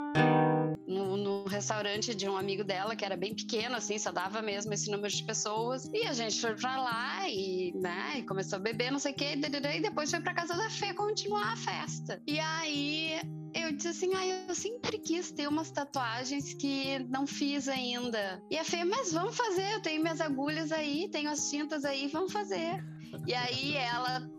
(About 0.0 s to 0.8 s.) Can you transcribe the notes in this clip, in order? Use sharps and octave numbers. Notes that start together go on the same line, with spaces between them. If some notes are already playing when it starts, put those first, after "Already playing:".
Already playing: D4
D#3 G3 B3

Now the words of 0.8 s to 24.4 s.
No, no restaurante de um amigo dela, que era bem pequeno, assim, só dava mesmo esse número de pessoas. E a gente foi pra lá e, né, e começou a beber, não sei o quê, e depois foi pra casa da Fê continuar a festa. E aí eu disse assim, ah, eu sempre quis ter umas tatuagens que não fiz ainda. E a Fê, mas vamos fazer, eu tenho minhas agulhas aí, tenho as tintas aí, vamos fazer. E aí ela,